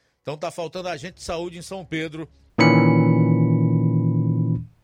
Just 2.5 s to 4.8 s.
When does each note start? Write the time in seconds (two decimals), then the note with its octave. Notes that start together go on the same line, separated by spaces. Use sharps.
2.58 A#2 D#3 E3 C#4 B5 C#7